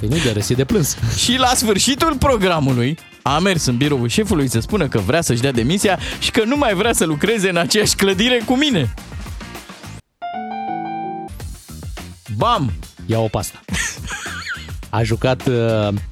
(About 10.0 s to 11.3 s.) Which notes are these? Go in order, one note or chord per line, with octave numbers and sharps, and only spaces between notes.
F5
A3 F#5
G5
E3 F#5
G5
F#3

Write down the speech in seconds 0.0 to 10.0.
Păi nu de râs, e de plâns. Și la sfârșitul programului, a mers în biroul șefului să spună că vrea să-și dea demisia și că nu mai vrea să lucreze în aceeași clădire cu mine.